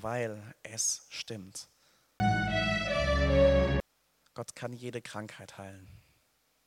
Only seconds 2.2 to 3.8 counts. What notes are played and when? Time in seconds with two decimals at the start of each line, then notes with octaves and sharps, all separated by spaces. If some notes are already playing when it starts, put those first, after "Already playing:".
Already playing: A1 G#2 F#3 F#5
2.51 E5
2.90 C#2 C#3 F#3 D5
3.30 C#5